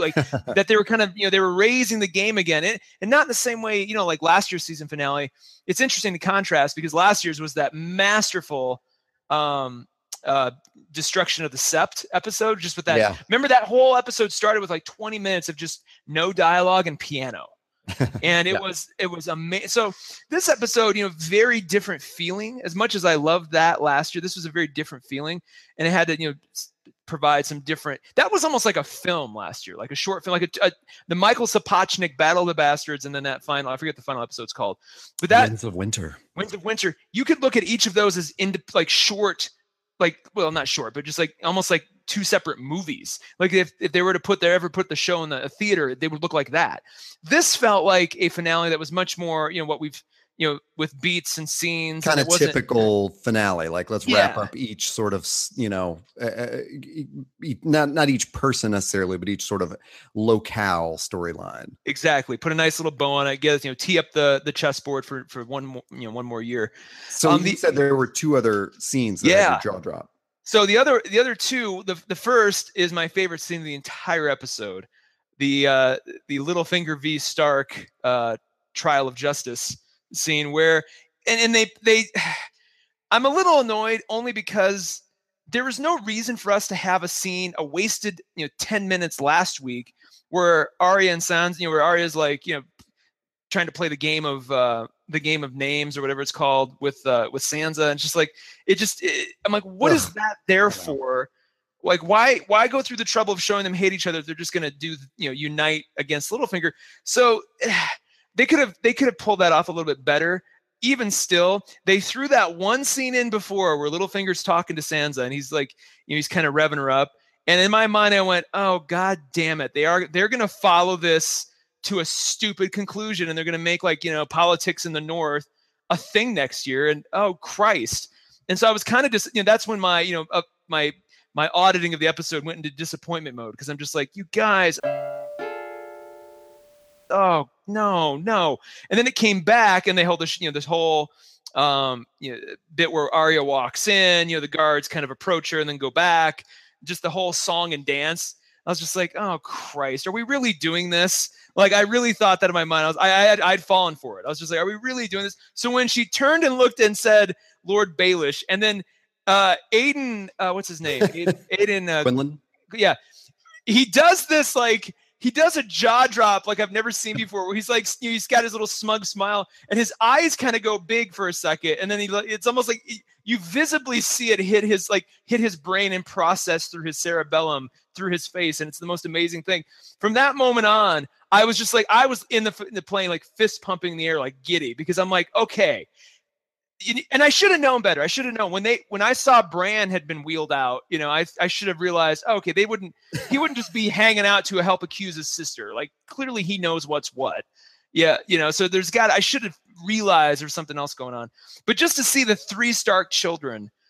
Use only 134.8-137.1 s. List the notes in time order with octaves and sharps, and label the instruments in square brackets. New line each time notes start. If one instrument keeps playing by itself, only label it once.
[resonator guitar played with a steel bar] C#3 E5 F5 [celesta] D5
[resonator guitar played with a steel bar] F4 G#4 A4